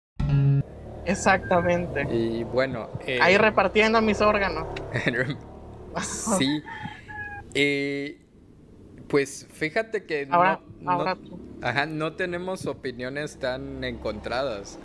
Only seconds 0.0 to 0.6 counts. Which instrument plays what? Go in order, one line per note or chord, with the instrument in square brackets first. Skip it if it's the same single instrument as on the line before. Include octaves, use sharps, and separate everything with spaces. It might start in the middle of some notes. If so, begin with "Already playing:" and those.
[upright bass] D3
C#3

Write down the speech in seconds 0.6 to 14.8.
Exactamente. Y bueno. Eh, Ahí repartiendo mis órganos. sí. Eh, pues fíjate que ahora, no, ahora Ajá, no tenemos opiniones tan encontradas.